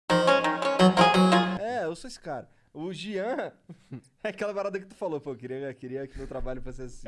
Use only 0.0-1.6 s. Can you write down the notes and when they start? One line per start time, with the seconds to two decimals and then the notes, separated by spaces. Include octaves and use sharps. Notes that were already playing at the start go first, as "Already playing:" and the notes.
0.10 D#3 F3
0.27 G#3 C#4
0.44 D#3
0.62 G#3 C#4
0.79 B2 F#3
0.97 F3 A#3 F4 G#4
1.14 B2 F#3
1.32 A#3 F4 G#4